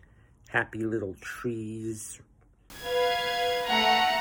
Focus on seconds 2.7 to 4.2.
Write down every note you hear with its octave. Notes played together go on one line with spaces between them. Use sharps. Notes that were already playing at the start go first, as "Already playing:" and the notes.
B4 F5 G#6
A3 F#5 A#5